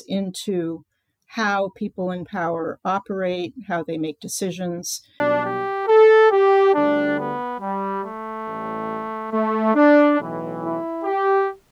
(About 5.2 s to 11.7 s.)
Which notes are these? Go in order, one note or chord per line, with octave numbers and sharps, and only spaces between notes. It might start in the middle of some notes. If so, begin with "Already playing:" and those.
Already playing: B1 B2 G3 D4
G4
A4
G4
D2 D3 G3 D4
B3
G3
A3
A1 A2 G3
A3
D4
B1 A2 E3
E4
G4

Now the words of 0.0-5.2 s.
into how people in power operate, how they make decisions,